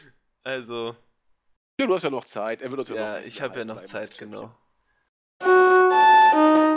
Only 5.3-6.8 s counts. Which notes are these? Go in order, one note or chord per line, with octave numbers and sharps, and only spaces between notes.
F#4
A5
D#4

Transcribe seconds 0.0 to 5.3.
Also. Ja, du hast ja noch Zeit. Er wird uns ja, ja noch ich habe ja noch Zeit, genau.